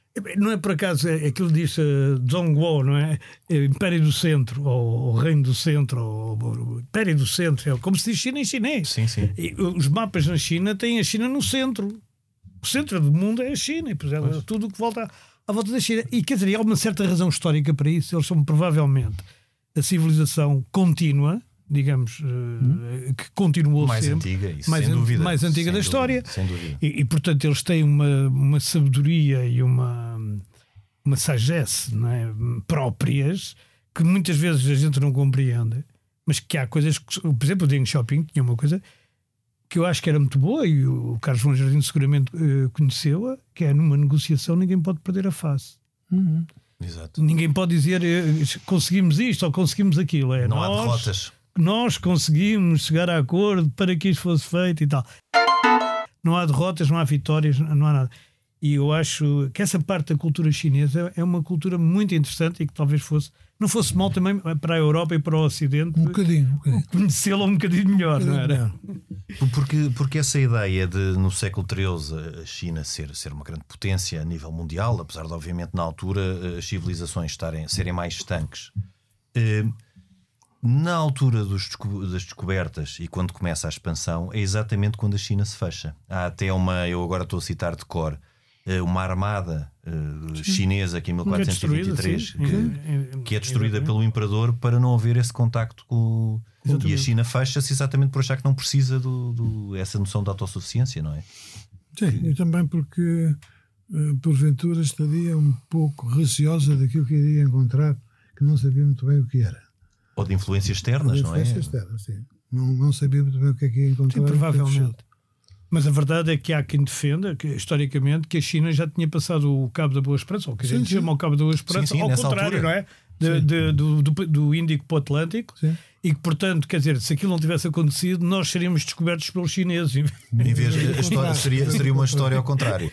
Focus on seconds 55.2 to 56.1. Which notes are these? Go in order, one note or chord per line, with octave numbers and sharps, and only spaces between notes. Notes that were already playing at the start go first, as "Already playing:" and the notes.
F4 A#4 F5 F6
C6
B3 F#4 A4 A5
E5